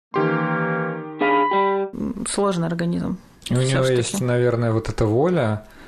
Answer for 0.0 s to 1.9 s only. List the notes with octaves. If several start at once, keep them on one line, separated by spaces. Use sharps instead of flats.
D#3 E3 A#3 C#4 G4 C6
D4 G#4 F5 B5
G3 G4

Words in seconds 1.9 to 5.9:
сложный организм. У него есть, наверное, вот эта воля.